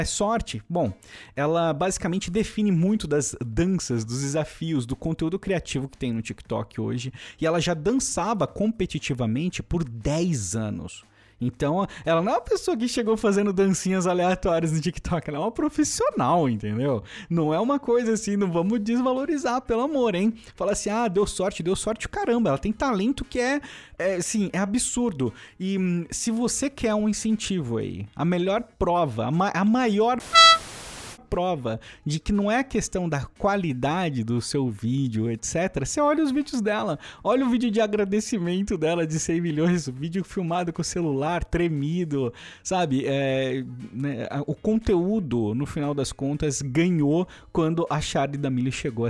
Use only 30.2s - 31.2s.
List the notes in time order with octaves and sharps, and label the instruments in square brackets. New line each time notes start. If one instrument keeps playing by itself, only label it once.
[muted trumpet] E5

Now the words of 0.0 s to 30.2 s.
É sorte? Bom, ela basicamente define muito das danças, dos desafios, do conteúdo criativo que tem no TikTok hoje. E ela já dançava competitivamente por 10 anos. Então, ela não é uma pessoa que chegou fazendo dancinhas aleatórias no TikTok, ela é uma profissional, entendeu? Não é uma coisa assim, não vamos desvalorizar, pelo amor, hein? Fala assim, ah, deu sorte, deu sorte, caramba, ela tem talento que é, é assim, é absurdo. E hum, se você quer um incentivo aí, a melhor prova, a, ma a maior